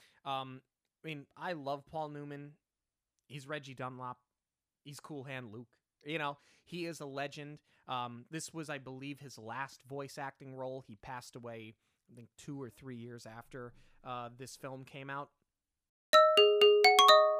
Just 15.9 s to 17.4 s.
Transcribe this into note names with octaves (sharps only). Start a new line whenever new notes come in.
D#5 E6
G#4
G#4
F#5
C#6
D#5 D#6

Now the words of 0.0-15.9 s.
Um, I mean, I love Paul Newman. He's Reggie Dunlop. He's Cool Hand Luke. You know, he is a legend. Um, this was, I believe, his last voice acting role. He passed away, I think, two or three years after uh, this film came out.